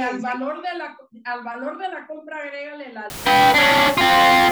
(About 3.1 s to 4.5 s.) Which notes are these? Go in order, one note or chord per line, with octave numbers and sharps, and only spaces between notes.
B4 G5
C#4 D4
C4 F4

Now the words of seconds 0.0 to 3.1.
al valor, de la, al valor de la compra agrégale la